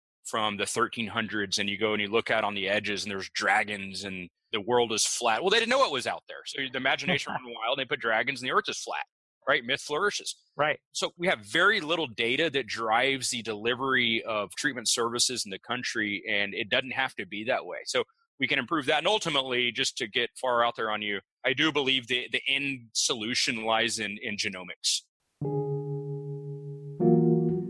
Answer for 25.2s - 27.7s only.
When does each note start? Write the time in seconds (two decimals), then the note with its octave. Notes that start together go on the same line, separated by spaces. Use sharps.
25.42 D3 G#4
27.00 E3 F#3 A#3 F4 F#4